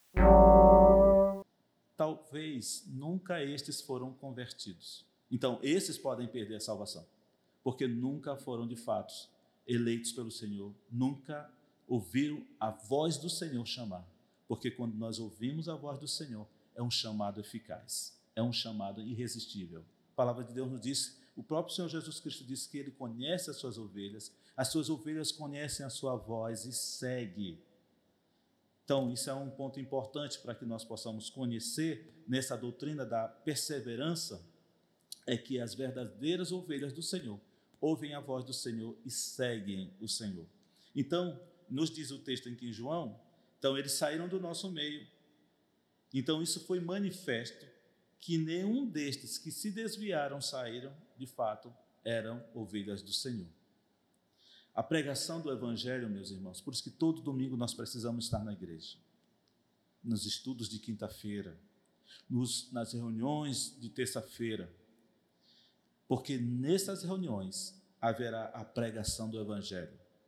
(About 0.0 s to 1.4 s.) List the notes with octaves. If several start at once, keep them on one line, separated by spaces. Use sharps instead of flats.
A1 F#3 G3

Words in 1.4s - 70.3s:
talvez nunca estes foram convertidos. Então, esses podem perder a salvação, porque nunca foram de fato eleitos pelo Senhor, nunca ouviram a voz do Senhor chamar. Porque quando nós ouvimos a voz do Senhor, é um chamado eficaz, é um chamado irresistível. A palavra de Deus nos diz o próprio Senhor Jesus Cristo disse que ele conhece as suas ovelhas, as suas ovelhas conhecem a sua voz e segue. Então, isso é um ponto importante para que nós possamos conhecer nessa doutrina da perseverança, é que as verdadeiras ovelhas do Senhor ouvem a voz do Senhor e seguem o Senhor. Então, nos diz o texto em João, então eles saíram do nosso meio. Então, isso foi manifesto que nenhum destes que se desviaram saíram, de fato, eram ovelhas do Senhor. A pregação do Evangelho, meus irmãos, por isso que todo domingo nós precisamos estar na igreja, nos estudos de quinta-feira, nas reuniões de terça-feira, porque nessas reuniões haverá a pregação do Evangelho,